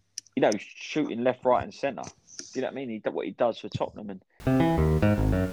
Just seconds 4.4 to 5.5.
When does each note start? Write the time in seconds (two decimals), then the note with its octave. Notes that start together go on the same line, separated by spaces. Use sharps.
4.47 C3
4.60 E3
4.78 D#2
5.02 G#2
5.18 G#1
5.32 F#2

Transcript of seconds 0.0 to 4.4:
you know, shooting left, right, and centre. Do you know what I mean? He what he does for Tottenham and